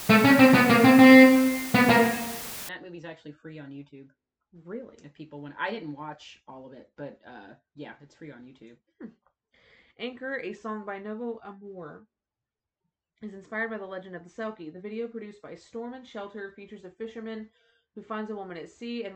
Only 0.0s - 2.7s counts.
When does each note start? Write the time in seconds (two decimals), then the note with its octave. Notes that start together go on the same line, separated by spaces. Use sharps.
0.10 A3
0.25 C#4
0.39 C4
0.54 B3
0.70 A#3
0.84 C4
0.99 C4
1.75 B3
1.89 A#3